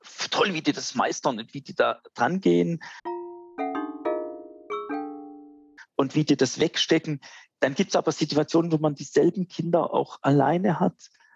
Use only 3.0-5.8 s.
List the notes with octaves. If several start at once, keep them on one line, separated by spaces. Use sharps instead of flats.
F4 F5 A#5
C#4 A4 E5 F#5
D4 D#4 G4 C6 D#6
E4 F4 G#4 A#4 D#5 F5
G#4 C#6 E6
D4 A4 F5 G5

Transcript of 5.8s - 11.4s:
und wie die das wegstecken. Dann gibt es aber Situationen, wo man dieselben Kinder auch alleine hat,